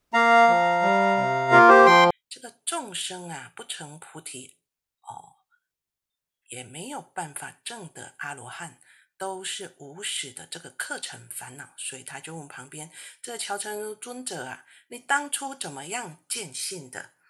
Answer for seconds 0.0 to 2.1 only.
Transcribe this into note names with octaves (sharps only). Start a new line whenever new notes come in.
A#3 F5 A#5
F3
G3
C3
A#3 F4 A#4
G4 C5
F3 G5 C6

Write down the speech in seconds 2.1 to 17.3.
这个众生啊，不成菩提哦。也没有办法证得阿罗汉，都是无始的这个课程烦恼，所以他就问旁边这乔成如尊者啊，你当初怎么样见性的？